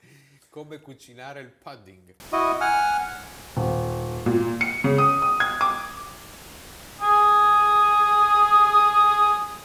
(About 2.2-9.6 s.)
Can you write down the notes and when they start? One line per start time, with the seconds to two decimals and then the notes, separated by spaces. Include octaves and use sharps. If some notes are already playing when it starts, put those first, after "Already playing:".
2.32 E4 F#4 D#5
2.61 F#5 G#5 F6
3.57 D#1
4.26 A#2
4.61 C#7
4.84 C#3
4.98 D#6
5.22 D#6
5.40 G#6
5.61 D6
7.01 G#5 D#6